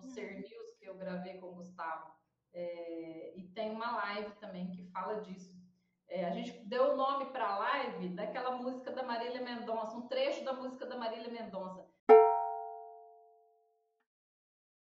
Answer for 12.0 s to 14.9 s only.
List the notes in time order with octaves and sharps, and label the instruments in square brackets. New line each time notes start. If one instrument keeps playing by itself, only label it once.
[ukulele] A4 F5 G5 A#5